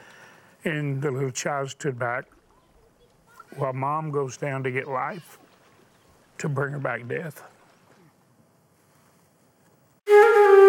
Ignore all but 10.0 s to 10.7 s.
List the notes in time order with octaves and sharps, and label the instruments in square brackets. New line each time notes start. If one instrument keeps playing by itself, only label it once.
[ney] G#4
A#4
G#4
G4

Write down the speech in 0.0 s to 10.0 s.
And the little child stood back while mom goes down to get life to bring her back death.